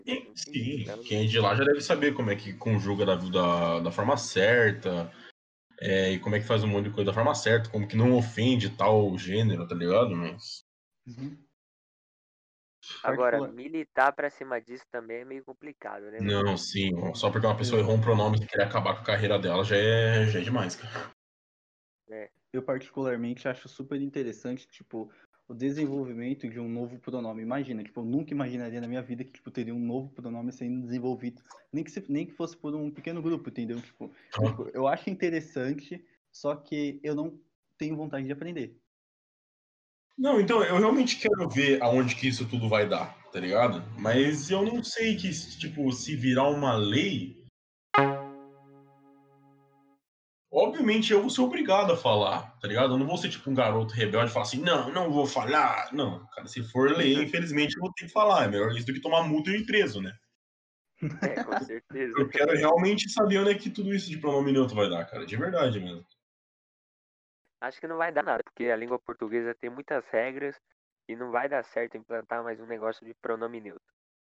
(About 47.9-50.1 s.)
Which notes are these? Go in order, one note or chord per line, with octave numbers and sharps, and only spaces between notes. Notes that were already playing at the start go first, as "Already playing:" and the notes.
C#3 G#4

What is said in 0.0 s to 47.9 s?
Não sei, Sim, então, quem é de lá já deve saber como é que conjuga da, da, da forma certa, é, e como é que faz um monte de coisa da forma certa, como que não ofende tal gênero, tá ligado? Mas. Uhum. Agora, Particular- militar pra cima disso também é meio complicado, né? Não, sim, só porque uma pessoa errou um pronome e querer acabar com a carreira dela já é, já é demais, cara. Eu particularmente acho super interessante, tipo, o desenvolvimento de um novo pronome. Imagina, tipo, eu nunca imaginaria na minha vida que, tipo, teria um novo pronome sendo desenvolvido. Nem que, se- nem que fosse por um pequeno grupo, entendeu? Tipo, tipo, eu acho interessante, só que eu não tenho vontade de aprender. Não, então, eu realmente quero ver aonde que isso tudo vai dar, tá ligado? Mas eu não sei que, tipo, se virar uma lei,